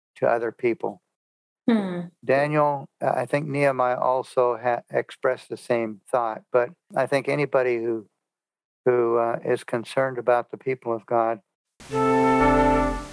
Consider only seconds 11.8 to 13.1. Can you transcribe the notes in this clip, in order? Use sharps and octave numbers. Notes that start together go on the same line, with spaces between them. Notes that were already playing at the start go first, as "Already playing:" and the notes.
C3 A4
F1 D4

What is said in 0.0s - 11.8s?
to other people. Hmm. Daniel, I think Nehemiah also ha- expressed the same thought, but I think anybody who who uh, is concerned about the people of God